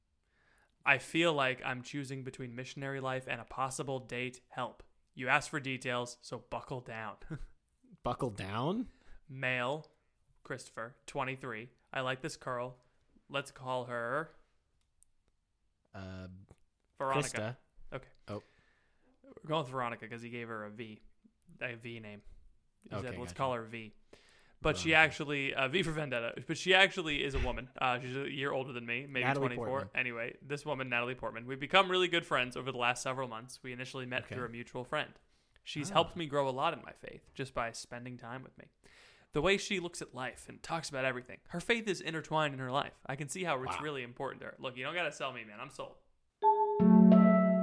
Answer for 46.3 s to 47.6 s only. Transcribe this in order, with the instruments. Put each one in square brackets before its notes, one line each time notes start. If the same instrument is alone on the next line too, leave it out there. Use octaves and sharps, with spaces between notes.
[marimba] G#4 A5
[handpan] F#3 [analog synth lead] A3
[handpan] E5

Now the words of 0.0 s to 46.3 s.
I feel like I'm choosing between missionary life and a possible date. Help. You asked for details, so buckle down. Buckle down? male, Christopher, 23. I like this curl. Let's call her Uh, Veronica. Krista. Okay. Oh. We're going with Veronica because he gave her a V, a V name. He said, Okay, let's gotcha. call her V. But she actually, uh, V for Vendetta, but she actually is a woman. Uh, she's a year older than me, maybe Natalie 24. Portman. Anyway, this woman, Natalie Portman, we've become really good friends over the last several months. We initially met Okay. through a mutual friend. She's Ah. helped me grow a lot in my faith just by spending time with me. The way she looks at life and talks about everything, her faith is intertwined in her life. I can see how it's Wow. really important to her. Look, you don't got to sell me, man. I'm sold.